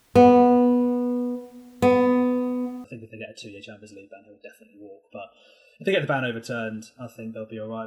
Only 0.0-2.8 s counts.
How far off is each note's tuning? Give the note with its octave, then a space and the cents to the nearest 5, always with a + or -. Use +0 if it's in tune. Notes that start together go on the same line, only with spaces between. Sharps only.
B3 -10
B3 +15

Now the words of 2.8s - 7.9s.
I think if they get a two-year Champions League ban, he'll definitely walk. But if they get the ban overturned, I think they'll be all right.